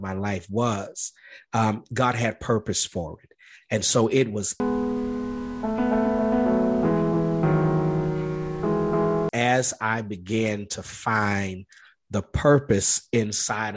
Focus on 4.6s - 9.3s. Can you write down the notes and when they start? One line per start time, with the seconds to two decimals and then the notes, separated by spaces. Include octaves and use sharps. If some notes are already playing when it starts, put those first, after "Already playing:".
Already playing: G#3 B3
5.63 A3
5.78 B3
5.91 A3
6.05 B3
6.19 A3
6.32 B3
6.45 F#3 A3
6.83 E3 G#3
7.13 E3
7.43 D#3 F#3
8.63 E3 G#3
8.93 E3 G#3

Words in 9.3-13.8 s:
as I began to find the purpose inside